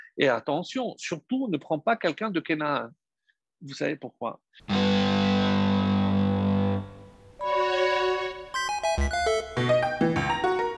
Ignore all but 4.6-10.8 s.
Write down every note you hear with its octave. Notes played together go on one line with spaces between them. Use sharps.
G2 B3
F#4 C#5 D5 B5
C6 G6 B6
G#5
E5 G#5
C#2 B6
F5 F#6
A4 E5
B2
D#5
G5
E3
C#2
A#5
F#4
A#4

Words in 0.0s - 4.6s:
Et attention, surtout, ne prends pas quelqu'un de Canaan. Vous savez pourquoi?